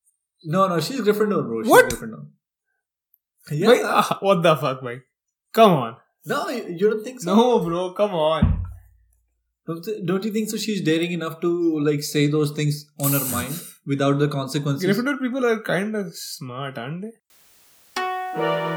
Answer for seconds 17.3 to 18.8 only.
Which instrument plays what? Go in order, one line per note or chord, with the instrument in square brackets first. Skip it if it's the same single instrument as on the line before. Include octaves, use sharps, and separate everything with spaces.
[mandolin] F#4
[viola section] E3 A#4 D5